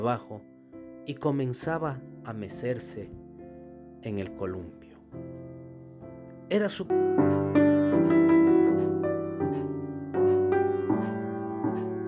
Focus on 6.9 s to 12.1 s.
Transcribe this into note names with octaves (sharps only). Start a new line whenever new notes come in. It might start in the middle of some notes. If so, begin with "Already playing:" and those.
Already playing: G2 E3 G3 E4 F#4
G2 D3 G3
D4
F#2 E3 G3 E4
E4
E4
F#4
G2 E3 G3 F#4
D5
F#2 D3 F#3 G4
G2 F#3 F#4
G4
A2 G3
A2 F#3